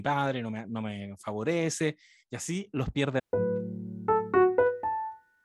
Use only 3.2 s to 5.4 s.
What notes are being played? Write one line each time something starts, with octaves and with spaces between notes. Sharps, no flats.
A2 F#3 B4
A4
F#4
B4
A5